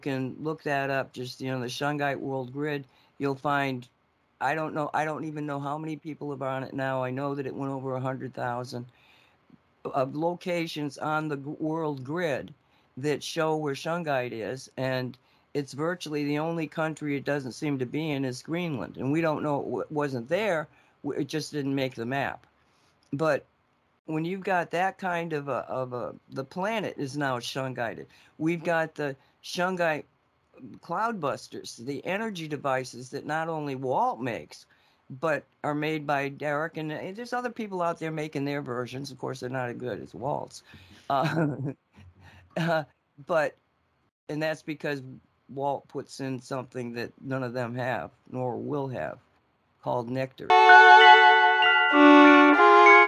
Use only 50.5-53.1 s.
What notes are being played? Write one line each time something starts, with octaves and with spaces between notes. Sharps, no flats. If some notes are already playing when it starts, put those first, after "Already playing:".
Already playing: F#4 A4
F#6
B6 F#7
A5
F6 B6 F7
D4 F#4 D6
F6 A6 D7
F4 G#4 F6
G#6 C#7